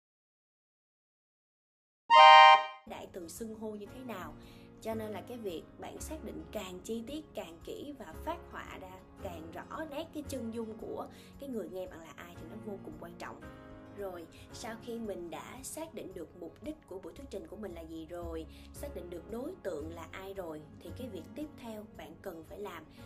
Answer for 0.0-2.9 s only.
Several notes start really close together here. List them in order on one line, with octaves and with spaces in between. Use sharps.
A#5 C6 D#5 G5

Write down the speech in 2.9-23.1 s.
đại từ xưng hô như thế nào. Cho nên là cái việc bạn xác định càng chi tiết, càng kỹ và phát họa ra càng rõ nét cái chân dung của cái người nghe bạn là ai thì nó vô cùng quan trọng rồi, sau khi mình đã xác định được mục đích của buổi thuyết trình của mình là gì rồi, xác định được đối tượng là ai rồi, thì cái việc tiếp theo bạn cần phải làm